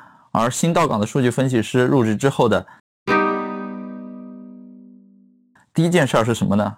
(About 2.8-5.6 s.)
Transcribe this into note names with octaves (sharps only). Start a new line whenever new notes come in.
G3 B3 D#4 G4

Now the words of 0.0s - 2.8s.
而新到岗的数据分析师入职之后的